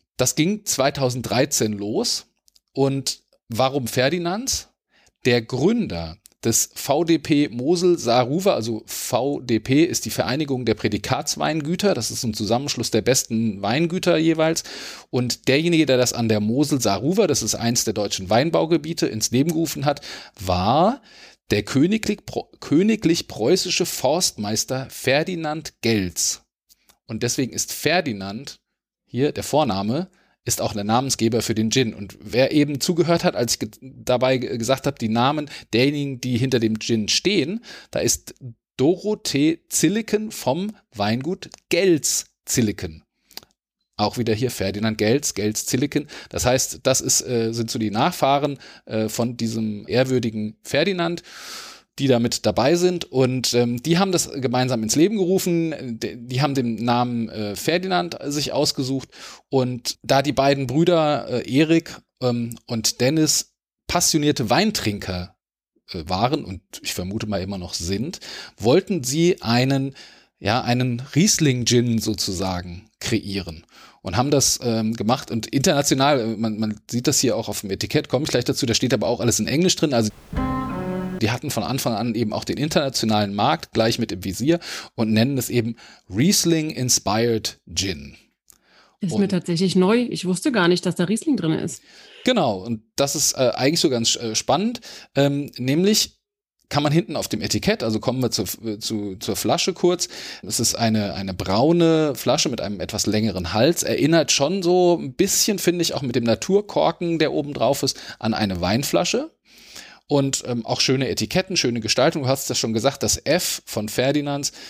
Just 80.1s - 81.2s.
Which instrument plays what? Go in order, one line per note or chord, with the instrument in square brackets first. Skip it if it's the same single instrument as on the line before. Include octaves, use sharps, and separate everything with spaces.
[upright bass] C#3 D4 [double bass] G#3 C4
[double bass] F#3 G3